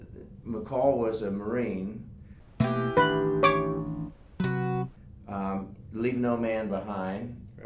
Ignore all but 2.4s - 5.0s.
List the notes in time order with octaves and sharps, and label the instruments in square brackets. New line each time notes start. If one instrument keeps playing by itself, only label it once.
[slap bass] B2 A3 A#3 [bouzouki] E3 G4
[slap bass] A1 D#3 D4 [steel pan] B4
[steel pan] C#5 D6
[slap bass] C3 F#3 [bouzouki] F#4 B4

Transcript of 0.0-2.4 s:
McColl was a Marine,